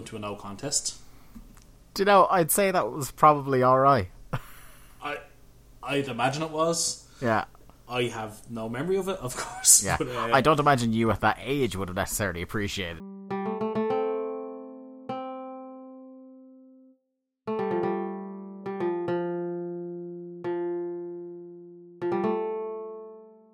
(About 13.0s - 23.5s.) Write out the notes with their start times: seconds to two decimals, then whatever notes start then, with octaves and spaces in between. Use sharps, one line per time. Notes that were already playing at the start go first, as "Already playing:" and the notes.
Already playing: G3
13.30 G3
13.46 A3
13.61 A3
13.75 A3
13.90 C4
15.09 C4
17.47 A3
17.59 G3
17.71 F3
17.83 G3
18.66 G3
18.80 F3
19.08 F3
20.44 F3
22.02 F3
22.12 G3
22.24 A3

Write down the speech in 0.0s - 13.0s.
to a no contest. Do you know, I'd say that was probably alright. I I'd imagine it was. Yeah. I have no memory of it, of course. Yeah. But, uh, I don't imagine you at that age would have necessarily appreciated